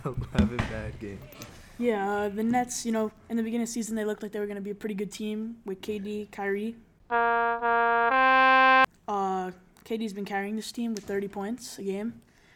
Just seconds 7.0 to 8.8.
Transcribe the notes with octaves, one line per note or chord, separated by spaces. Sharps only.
A#3
A#3
C4